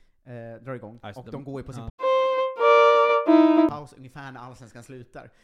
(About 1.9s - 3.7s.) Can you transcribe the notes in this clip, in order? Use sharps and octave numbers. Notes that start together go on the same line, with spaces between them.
C5
A#4 D5
D#4 E4